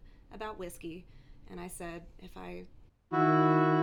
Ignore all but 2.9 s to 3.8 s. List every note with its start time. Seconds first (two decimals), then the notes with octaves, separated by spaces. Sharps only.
3.12 D#3 E4 F#4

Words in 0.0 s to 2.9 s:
about whiskey, and I said, if I